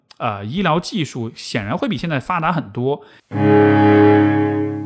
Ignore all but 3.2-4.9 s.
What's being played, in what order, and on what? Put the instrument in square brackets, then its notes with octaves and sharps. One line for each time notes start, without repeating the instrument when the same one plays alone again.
[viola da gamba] G#2 C#3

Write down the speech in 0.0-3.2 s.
呃，医疗技术显然会比现在发达很多，